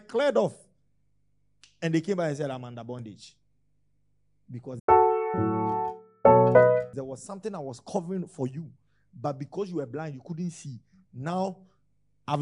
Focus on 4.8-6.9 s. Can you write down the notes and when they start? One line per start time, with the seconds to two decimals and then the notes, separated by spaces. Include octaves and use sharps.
4.88 F#4 A4
5.34 A2 F#3
6.25 B2 F#3 A4 C#5
6.55 B4 D#5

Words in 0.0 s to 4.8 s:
cleared off. And they came by and said, I'm under bondage. Because